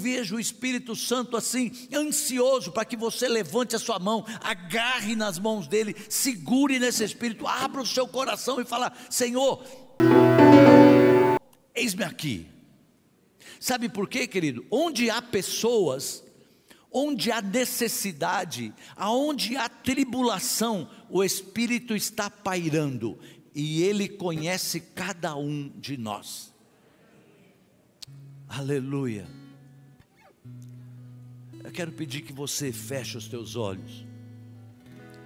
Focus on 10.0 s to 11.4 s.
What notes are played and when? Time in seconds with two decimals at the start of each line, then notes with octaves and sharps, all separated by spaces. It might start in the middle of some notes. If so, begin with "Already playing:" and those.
Already playing: B2 E4
10.11 B2
10.38 B2 D4
10.52 C#4
10.66 B3 D4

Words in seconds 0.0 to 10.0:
vejo o Espírito Santo assim, ansioso para que você levante a sua mão, agarre nas mãos dele, segure nesse Espírito, abra o seu coração e fala: Senhor,